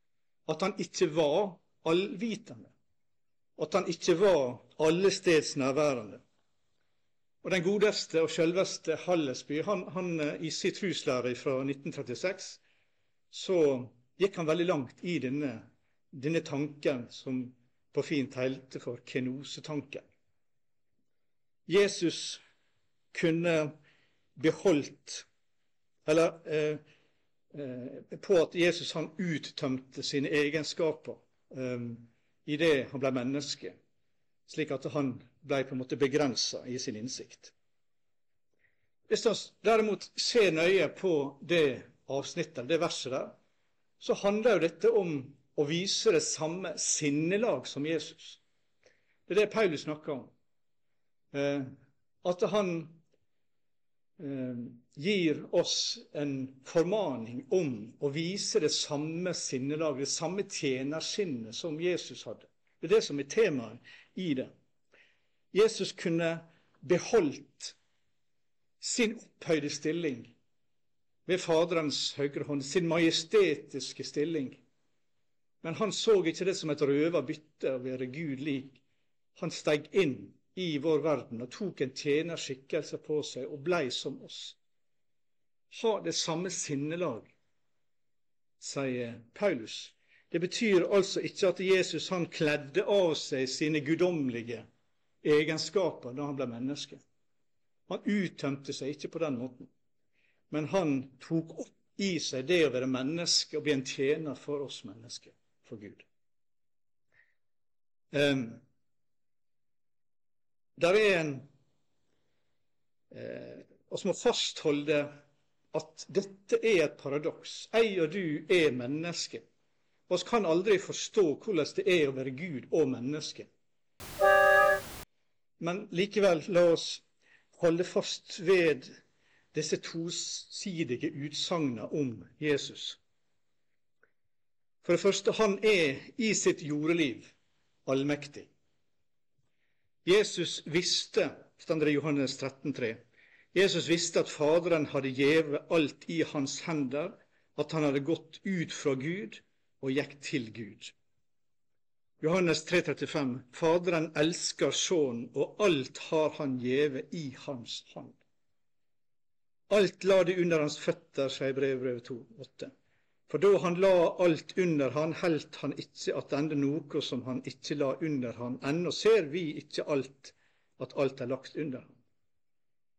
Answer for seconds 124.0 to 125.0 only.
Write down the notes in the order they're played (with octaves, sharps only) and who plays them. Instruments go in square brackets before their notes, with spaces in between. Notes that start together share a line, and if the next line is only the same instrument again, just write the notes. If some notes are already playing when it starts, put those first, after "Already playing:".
[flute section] G4 C#5 D5 D#6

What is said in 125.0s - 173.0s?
Men likevel, la oss holde fast ved disse tosidige utsagnene om Jesus. For det første, han er i sitt jordeliv allmektig. Jesus visste, står det i Johannes 13, 13,3, Jesus visste at Faderen hadde gjeve alt i hans hender, at han hadde gått ut fra Gud og gikk til Gud. Johannes 3, 35, Faderen elsker Sønnen, og alt har han gjeve i hans hand. Alt la de under hans føtter, sier brevbrevet 2,8. For da han la alt under han, heldt han ikke attende noe som han ikke la under han. Ennå ser vi ikke alt, at alt er lagt under han.